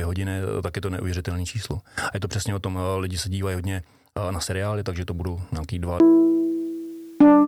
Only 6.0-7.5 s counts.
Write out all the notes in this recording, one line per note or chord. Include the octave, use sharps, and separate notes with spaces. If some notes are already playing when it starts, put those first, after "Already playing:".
Already playing: E4
D4